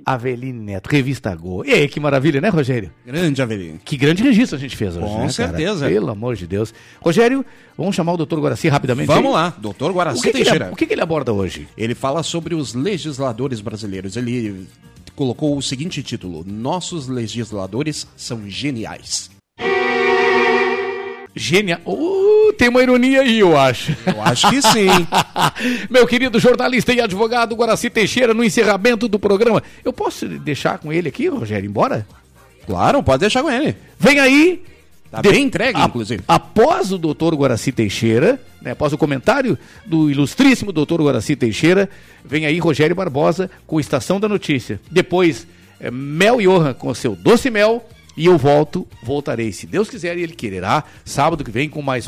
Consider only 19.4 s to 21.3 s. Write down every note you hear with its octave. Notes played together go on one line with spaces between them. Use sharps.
B3 F#4 G4 A#4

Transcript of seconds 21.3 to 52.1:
Genial. Uh, tem uma ironia aí, eu acho. Eu acho que sim. Meu querido jornalista e advogado Guaraci Teixeira, no encerramento do programa. Eu posso deixar com ele aqui, Rogério, embora? Claro, pode deixar com ele. Vem aí. Tá bem entregue, a- inclusive. Após o doutor Guaraci Teixeira, né, após o comentário do ilustríssimo doutor Guaraci Teixeira, vem aí Rogério Barbosa com Estação da Notícia. Depois, eh, Mel Johan com seu Doce Mel. E eu volto, voltarei, se Deus quiser e Ele quererá, sábado que vem com mais